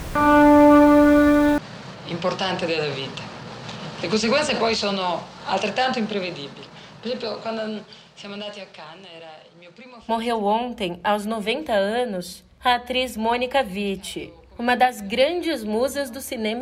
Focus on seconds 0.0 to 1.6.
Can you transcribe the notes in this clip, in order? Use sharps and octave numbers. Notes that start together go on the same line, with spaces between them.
D4